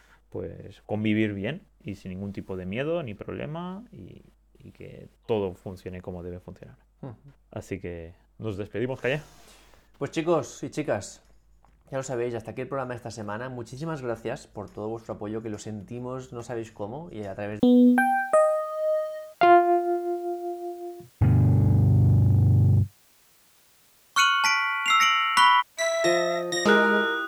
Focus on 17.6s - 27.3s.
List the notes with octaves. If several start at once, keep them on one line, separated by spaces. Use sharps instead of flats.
B3
G5
D#5
F4 F5
G2 B2 D3
C#6 F6 F#6 C#7 D#7 F#7
A5 B6 D7
E6 C7 F7
A#6 C#7 D7 F#7
B5 C#6 F#6 B6 G7
E5 B6
F3 D#5 A5 A#6
F3 D5 A#6
G#3 E4 G4 A#4 D#6 F#6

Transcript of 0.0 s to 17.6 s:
pues convivir bien y sin ningún tipo de miedo ni problema y, que todo funcione como debe funcionar. Así que nos despedimos, Calle. Pues chicos y chicas, ya lo sabéis, hasta aquí el programa de esta semana. Muchísimas gracias por todo vuestro apoyo, que lo sentimos, no sabéis cómo, y a través